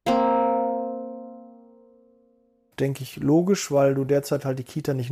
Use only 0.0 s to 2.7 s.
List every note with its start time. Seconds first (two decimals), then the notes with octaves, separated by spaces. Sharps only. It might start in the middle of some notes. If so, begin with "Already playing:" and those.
0.06 A#3 C4